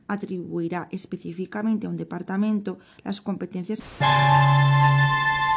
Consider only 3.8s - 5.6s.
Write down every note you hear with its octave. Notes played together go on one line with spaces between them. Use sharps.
C#3 D5 G#5 A5 C6 A6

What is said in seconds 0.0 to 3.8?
atribuirá específicamente a un departamento las competencias